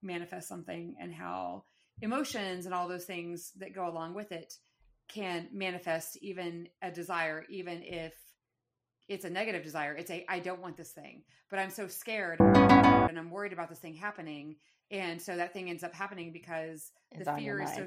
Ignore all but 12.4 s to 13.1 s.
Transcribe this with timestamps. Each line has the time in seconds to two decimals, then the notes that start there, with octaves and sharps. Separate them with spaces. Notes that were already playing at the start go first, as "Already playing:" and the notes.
Already playing: A1 G2 E3
12.55 B3 C#4
12.69 B3 C#4
12.83 B3 C#4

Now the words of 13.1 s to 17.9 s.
and i'm worried about this thing happening and so that thing ends up happening because It's the fear is so